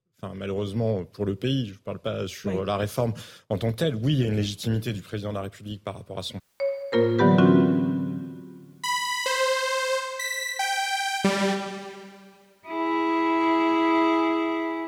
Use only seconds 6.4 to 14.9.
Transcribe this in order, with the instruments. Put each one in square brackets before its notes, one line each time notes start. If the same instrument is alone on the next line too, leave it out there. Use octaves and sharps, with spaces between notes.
[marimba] C#5
A2 A#3 F4 A#4 C5
D3 E3 F#3 B3 G4 B4
E3 F#3 C4 C#4 F4 F#4
[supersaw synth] B5
C5
B6
G5
G3
[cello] E4 G#4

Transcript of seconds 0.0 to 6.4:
Enfin, malheureusement pour le pays, je ne parle pas sur la réforme en tant que telle. Oui, il y a une légitimité du président de la République par rapport à son